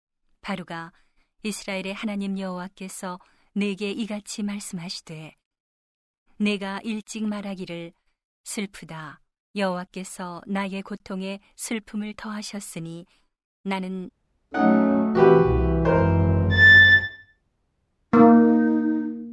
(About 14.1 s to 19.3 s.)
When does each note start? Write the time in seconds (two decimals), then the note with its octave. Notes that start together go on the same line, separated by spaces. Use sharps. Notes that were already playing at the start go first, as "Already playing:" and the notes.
14.54 F#3 A3 C#4 D#4 F#5
15.15 C3 E3 F#4 G4 B4
15.45 C2 E3
15.85 G#1 F#2 A#4 C5
16.54 A6
18.13 A#3 D#4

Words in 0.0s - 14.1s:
바루가 이스라엘의 하나님 여호와께서 내게 이같이 말씀하시되 내가 일찍 말하기를 슬프다. 여호와께서 나의 고통에 슬픔을 더하셨으니 나는